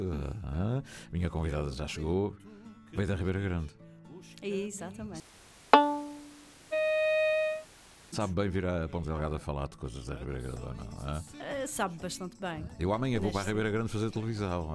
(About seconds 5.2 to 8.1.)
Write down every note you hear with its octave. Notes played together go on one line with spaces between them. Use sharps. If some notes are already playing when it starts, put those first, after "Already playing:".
D4
D#5